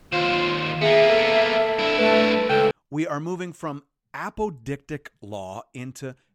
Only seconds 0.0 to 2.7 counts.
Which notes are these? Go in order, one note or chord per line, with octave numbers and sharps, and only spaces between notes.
D#2 F4 C5
A#3 B3 G#4 E5
A4
G2 E4
A3 B4
C#2 A4 G5